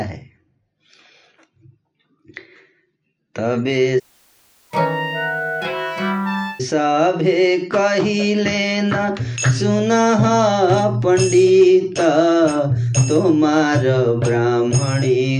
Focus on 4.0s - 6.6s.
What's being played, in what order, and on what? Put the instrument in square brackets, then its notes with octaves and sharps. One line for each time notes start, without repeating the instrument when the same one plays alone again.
[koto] D#3 E3 C#4 [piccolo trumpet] A#5
[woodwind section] A#4 E5 F#5
[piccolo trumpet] E4 [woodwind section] F#4 [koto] C5 G#5
[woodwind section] G3 [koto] F#4
[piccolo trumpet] A5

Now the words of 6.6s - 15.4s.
सभे कहिले न सुनह पंडित, तुम्हार ब्राह्मणी